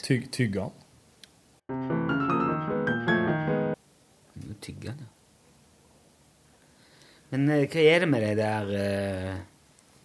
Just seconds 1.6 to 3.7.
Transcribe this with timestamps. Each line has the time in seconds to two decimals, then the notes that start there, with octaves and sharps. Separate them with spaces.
1.69 C3
1.90 E3 A3
2.09 C#3 F6
2.20 E6
2.28 F3 A#3 D#6
2.40 E6
2.48 D#3
2.68 G#3 B3
2.87 A#2 G6
3.07 F3 A3 G#6
3.27 D#3
3.47 G#3 B3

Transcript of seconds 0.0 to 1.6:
Tyg, tygge han.